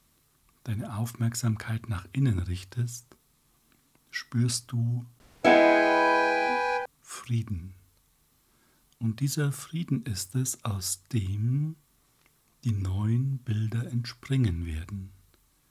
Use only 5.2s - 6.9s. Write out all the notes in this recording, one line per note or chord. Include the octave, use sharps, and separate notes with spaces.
G#3 B3 E4 B4 G5 G#5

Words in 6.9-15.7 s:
Frieden. Und dieser Frieden ist es, aus dem die neuen Bilder entspringen werden.